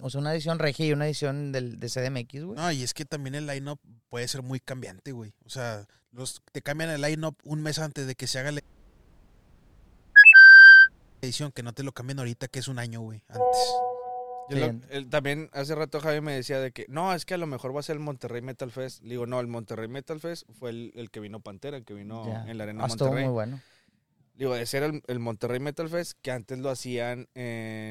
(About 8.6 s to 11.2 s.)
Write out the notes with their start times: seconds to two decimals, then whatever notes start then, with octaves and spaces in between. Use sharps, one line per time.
10.16 G#6
10.25 E7
10.34 G6